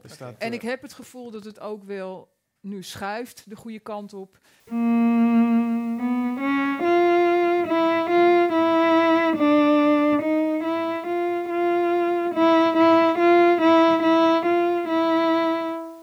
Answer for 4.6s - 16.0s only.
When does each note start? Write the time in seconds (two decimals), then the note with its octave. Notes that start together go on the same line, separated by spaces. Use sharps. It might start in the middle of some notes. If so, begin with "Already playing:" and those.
4.72 A#3
5.99 B3
6.40 C#4
6.84 F4
7.68 E4
8.10 F4
8.52 E4
9.37 D4
10.22 D#4
10.64 E4
11.07 F4
11.50 F4
12.34 E4
12.77 E4
13.19 F4
13.61 E4
14.03 E4
14.46 F4
14.89 E4